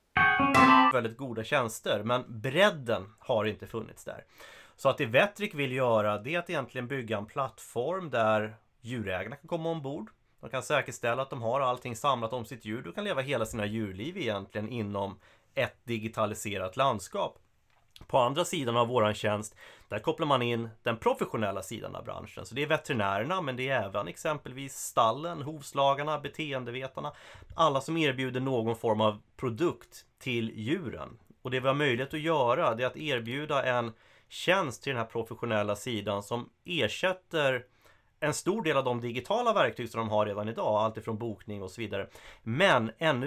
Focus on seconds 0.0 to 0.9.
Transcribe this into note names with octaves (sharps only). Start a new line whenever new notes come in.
G#4 F#5 G5 C#6
C#4
B3 C4 A#4 E5 D6
A5 B5 D6